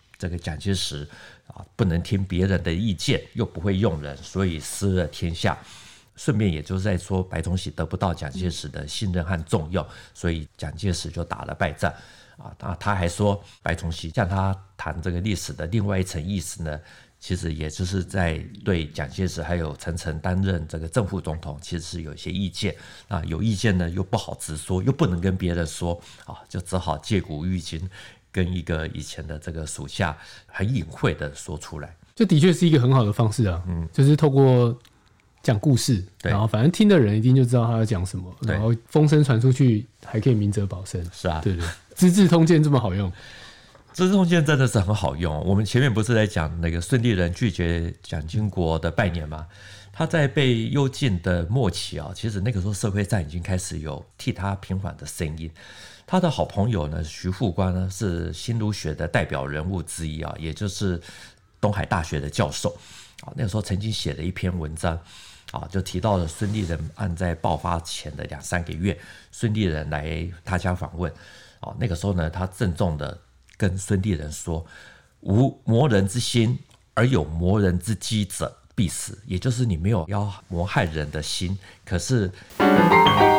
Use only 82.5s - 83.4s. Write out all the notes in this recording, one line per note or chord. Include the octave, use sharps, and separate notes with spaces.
G3 G#3 C#4 D4 F#4
E3 F3
G4 A4 A#5 C6 C7
G#1 C#6 G7
D#4 G4 F#5 G5 A#5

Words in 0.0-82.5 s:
这个蒋介石啊，不能听别人的意见，又不会用人，所以失了天下。顺便也就是在说白崇禧得不到蒋介石的信任和重用，所以蒋介石就打了败仗啊。他他还说白崇禧向他谈这个历史的另外一层意思呢。其实也就是在对蒋介石还有陈诚担任这个正副总统，其实是有一些意见啊，有意见呢又不好直说，又不能跟别人说啊，就只好借古喻今，跟一个以前的这个属下很隐晦的说出来。这的确是一个很好的方式啊，嗯，就是透过讲故事，然后反正听的人一定就知道他要讲什么，然后风声传出去还可以明哲保身，是啊，对对，对，《资治通鉴》这么好用。资治通鉴真的是很好用。我们前面不是在讲那个孙立人拒绝蒋经国的拜年吗？他在被幽禁的末期啊，其实那个时候社会上已经开始有替他平反的声音。他的好朋友呢，徐复观呢，是新儒学的代表人物之一啊，也就是东海大学的教授啊。那个时候曾经写了一篇文章啊，就提到了孙立人案在爆发前的两三个月，孙立人来他家访问啊。那个时候呢，他郑重的。跟孙立人说：“无谋人之心，而有谋人之机者，必死。也就是你没有要谋害人的心，可是